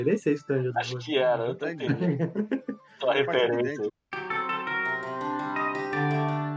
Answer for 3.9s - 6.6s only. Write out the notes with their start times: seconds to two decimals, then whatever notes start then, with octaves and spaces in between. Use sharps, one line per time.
4.13 F#3 G4
4.30 C4 A4
4.49 F#3 A4
4.67 F#3 A#4
4.85 C3
5.03 C3
5.21 D4
5.39 G3
5.56 G4 D#5
5.75 G4
5.93 D3 D5
6.11 A3
6.28 D4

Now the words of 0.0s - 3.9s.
Nem sei se Tandy é do Acho vôlei. que era, eu tô entendendo. Tua referência.